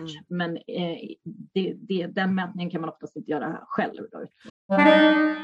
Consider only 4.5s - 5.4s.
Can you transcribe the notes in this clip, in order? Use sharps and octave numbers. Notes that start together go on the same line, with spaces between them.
G3
D4
D#4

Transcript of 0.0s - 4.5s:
Mm. Men eh, det, det, den mätningen kan man oftast inte göra själv. Då.